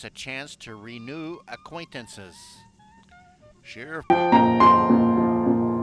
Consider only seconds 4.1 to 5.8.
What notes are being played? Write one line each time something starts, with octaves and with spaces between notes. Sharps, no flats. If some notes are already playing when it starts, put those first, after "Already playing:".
Already playing: F3 G5
A#2 A#5
F3 C6
A#2
F3
A#2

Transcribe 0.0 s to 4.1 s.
a chance to renew acquaintances. Sheriff